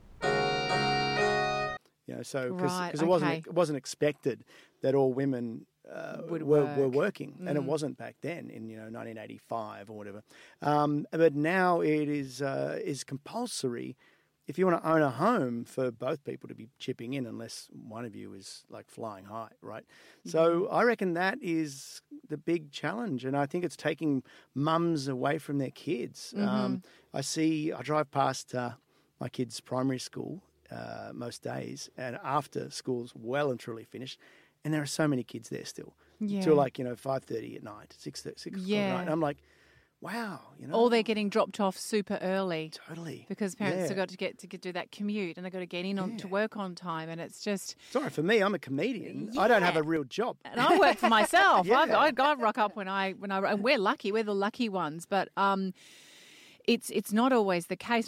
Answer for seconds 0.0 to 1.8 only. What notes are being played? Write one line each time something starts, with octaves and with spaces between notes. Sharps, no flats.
D#2 C#3 G#3 F#4 A#4
C#2 C#3 F#3 D#4 F#4
C#3 G#3 F#4 D#5